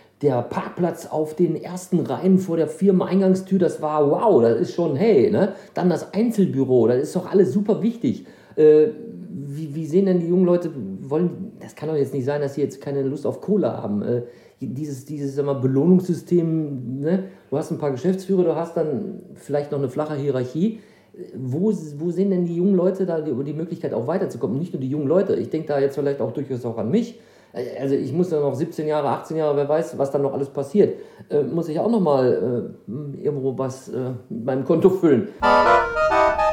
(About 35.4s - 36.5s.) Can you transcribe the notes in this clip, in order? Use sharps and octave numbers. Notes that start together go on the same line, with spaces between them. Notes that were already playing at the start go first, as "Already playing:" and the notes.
G#3 B3 D5 A5 B5 F6
F4 A#4 B4 D5 E5
A#4
D#5 F6
E4 G4 D#5 F#5 A5
D#5 G#5 A5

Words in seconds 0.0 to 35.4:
der Parkplatz auf den ersten Reihen vor der Firmeneingangstür, das war wow, das ist schon, hey, ne? Dann das Einzelbüro, das ist doch alles super wichtig. Äh, wie, wie sehen denn die jungen Leute, wollen, das kann doch jetzt nicht sein, dass sie jetzt keine Lust auf Cola haben. Äh, dieses, dieses mal, Belohnungssystem, ne? du hast ein paar Geschäftsführer, du hast dann vielleicht noch eine flache Hierarchie. Wo, wo sehen denn die jungen Leute da die, die Möglichkeit auch weiterzukommen? Nicht nur die jungen Leute, ich denke da jetzt vielleicht auch durchaus auch an mich. Also ich muss ja noch 17 Jahre, 18 Jahre, wer weiß, was dann noch alles passiert, äh, muss ich auch noch mal äh, irgendwo was äh, mit meinem Konto füllen.